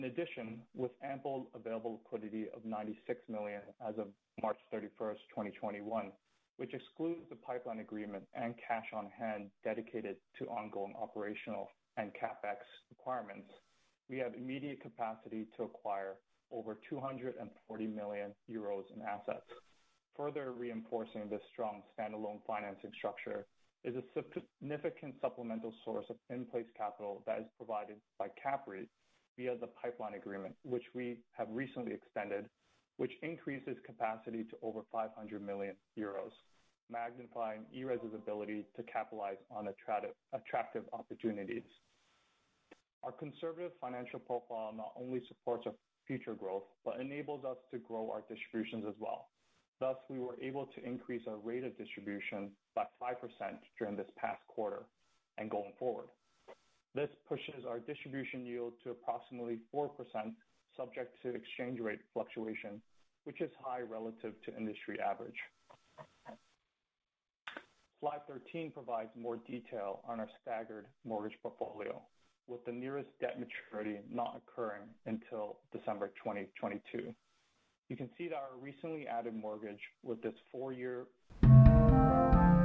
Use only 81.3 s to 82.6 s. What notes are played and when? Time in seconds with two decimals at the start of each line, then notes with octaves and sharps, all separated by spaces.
81.43 C3 A3
81.66 D3 D#3
81.88 D3 C4
82.09 F3
82.32 D3 F3